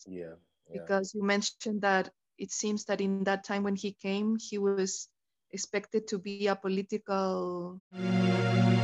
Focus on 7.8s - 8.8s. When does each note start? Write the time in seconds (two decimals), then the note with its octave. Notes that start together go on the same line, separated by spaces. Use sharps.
7.91 A#2 F#3 F5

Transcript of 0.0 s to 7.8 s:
Yeah because you mentioned that it seems that in that time when he came, he was expected to be a political